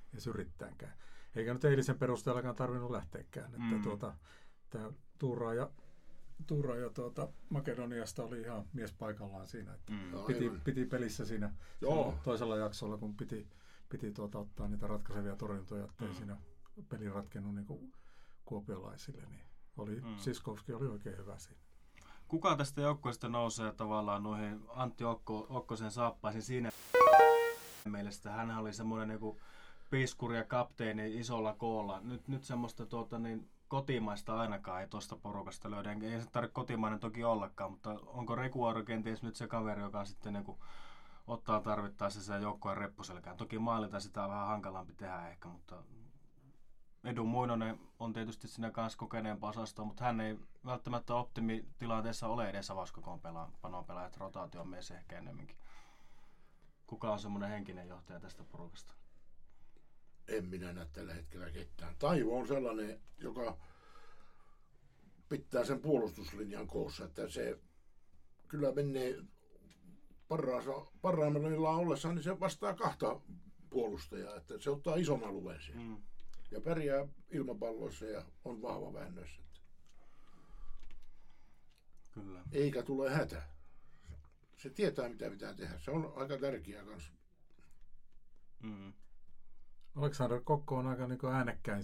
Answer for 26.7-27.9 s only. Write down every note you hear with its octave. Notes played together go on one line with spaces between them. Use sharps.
B4
C#6
D#5
G5
A#4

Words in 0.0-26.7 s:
edes yrittäänkään. Eikä nyt eilisen perusteellakaan tarvinnut lähteäkään. Että mm. tuota, tämä Tuura ja Tuura ja tuota, Makedoniasta oli ihan mies paikallaan siinä. Että mm. piti, piti, pelissä siinä Joo. toisella jaksolla, kun piti, piti tuota, ottaa niitä ratkaisevia torjuntoja, ettei mm. siinä peli ratkennut niin kuopiolaisille. Niin oli, mm. Siskovski oli oikein hyvä siinä. Kuka tästä joukkueesta nousee tavallaan noihin Antti Okko, Okkosen saappaisiin siinä